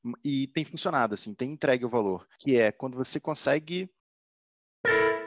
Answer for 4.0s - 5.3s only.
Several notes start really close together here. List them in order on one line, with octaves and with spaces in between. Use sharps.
A#4 A4 E4